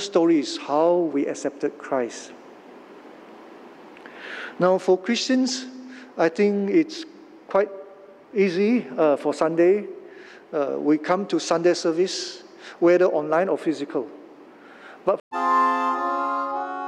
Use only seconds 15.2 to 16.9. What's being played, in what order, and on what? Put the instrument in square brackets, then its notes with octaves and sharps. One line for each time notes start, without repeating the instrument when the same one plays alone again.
[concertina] C4 F4 G#4 A5
C#4 F4 G#4
C#4 F#4